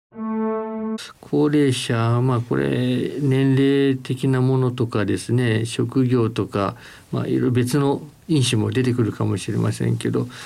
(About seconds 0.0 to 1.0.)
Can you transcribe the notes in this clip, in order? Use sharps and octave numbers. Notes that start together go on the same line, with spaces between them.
A3